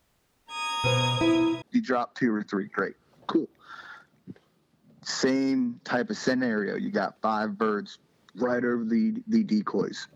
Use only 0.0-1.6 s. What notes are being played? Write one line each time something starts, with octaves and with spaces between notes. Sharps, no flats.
A#5 D#6 G#6
B2 C5
E4